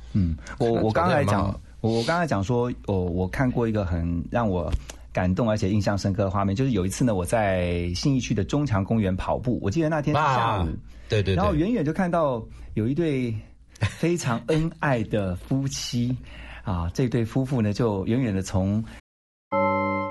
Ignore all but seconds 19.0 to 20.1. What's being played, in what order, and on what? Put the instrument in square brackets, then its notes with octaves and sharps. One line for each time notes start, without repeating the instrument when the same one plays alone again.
[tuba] G2 [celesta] C#5 A5 E6 [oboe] C6